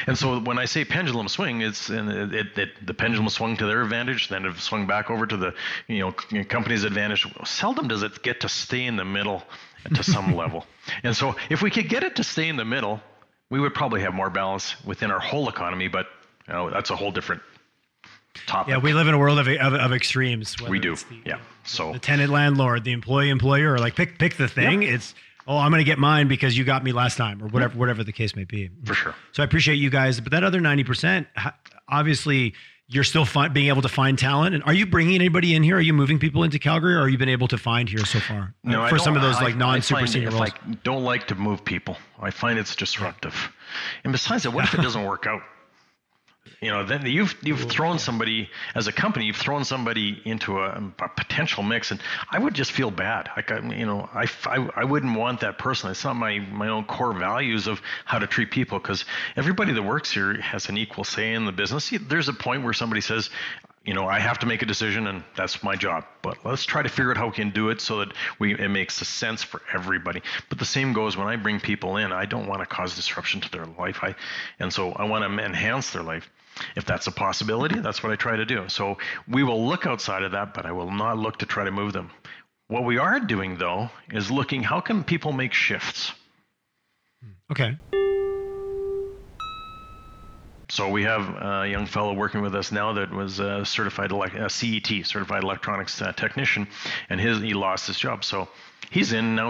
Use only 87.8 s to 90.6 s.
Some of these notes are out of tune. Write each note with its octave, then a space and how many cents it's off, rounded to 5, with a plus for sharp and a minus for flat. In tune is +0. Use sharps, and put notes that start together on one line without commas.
G4 +5
E6 -30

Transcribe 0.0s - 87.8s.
And so when I say pendulum swing, it's and it, it, the pendulum swung to their advantage, then it swung back over to the you know company's advantage. Seldom does it get to stay in the middle to some level. And so if we could get it to stay in the middle, we would probably have more balance within our whole economy. But you know, that's a whole different topic. Yeah, we live in a world of, of, of extremes. We do. The, yeah. So the tenant landlord, the employee employer, or like pick pick the thing. Yep. It's oh, I'm going to get mine because you got me last time, or whatever whatever the case may be. For sure. So I appreciate you guys, but that other ninety percent, obviously. You're still find, being able to find talent, and are you bringing anybody in here? Are you moving people into Calgary, or are you been able to find here so far? No, uh, for some of those like non super senior roles. I don't like to move people. I find it's disruptive, and besides that, what if it doesn't work out? You know then you've you've thrown somebody as a company you've thrown somebody into a, a, potential mix and i would just feel bad. Like I, you know I, I, I wouldn't want that person. It's not my my own core values of how to treat people because everybody that works here has an equal say in the business. There's a point where somebody says you know, I have to make a decision and that's my job. But let's try to figure out how we can do it so that we it makes a sense for everybody. But the same goes when I bring people in, I don't want to cause disruption to their life. I and so I want to enhance their life. If that's a possibility, that's what I try to do. So we will look outside of that, but I will not look to try to move them. What we are doing though is looking how can people make shifts? Okay.